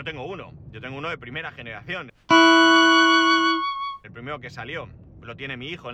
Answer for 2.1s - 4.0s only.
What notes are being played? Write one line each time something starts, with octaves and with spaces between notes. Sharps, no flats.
E4 C#6 F#6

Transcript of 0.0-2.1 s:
tengo uno, yo tengo uno de primera generación,